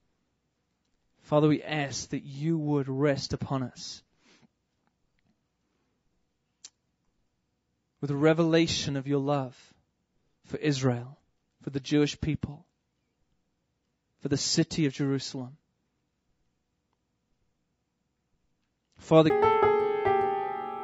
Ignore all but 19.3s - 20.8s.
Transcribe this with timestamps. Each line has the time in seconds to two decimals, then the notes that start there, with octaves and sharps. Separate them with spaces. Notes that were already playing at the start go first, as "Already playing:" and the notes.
Already playing: G4 G#4
19.42 A4
19.63 G#4
20.05 G4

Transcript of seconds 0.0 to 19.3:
Father, we ask that you would rest upon us. with a revelation of your love for Israel, for the Jewish people, for the city of Jerusalem. Father,